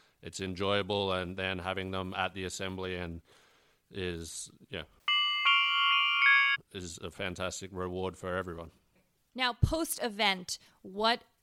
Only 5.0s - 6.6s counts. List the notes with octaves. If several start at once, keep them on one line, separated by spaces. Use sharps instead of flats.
D6 C7 F#7
C#6 F6 D7 F7 G7
C7 D#7
G#6 C#7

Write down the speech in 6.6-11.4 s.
is a fantastic reward for everyone. Now, post event, what